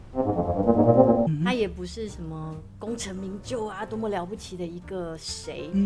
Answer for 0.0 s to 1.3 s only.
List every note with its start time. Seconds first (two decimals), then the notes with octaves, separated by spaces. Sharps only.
0.16 C3
0.25 G#2
0.35 F2
0.45 F2
0.56 G2
0.65 A#2
0.76 G#2
0.85 A#2
0.96 C3
1.06 A#2